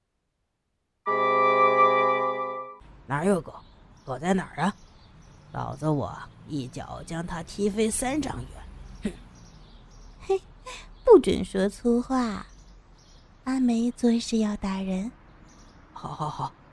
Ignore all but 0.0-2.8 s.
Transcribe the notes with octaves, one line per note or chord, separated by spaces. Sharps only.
C3 G#3 B5 D6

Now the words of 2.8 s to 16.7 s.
哪有狗？狗在哪儿啊？老子我一脚将他踢飞三丈远，哼！嘿，不准说粗话！阿梅做事要打人。好好好，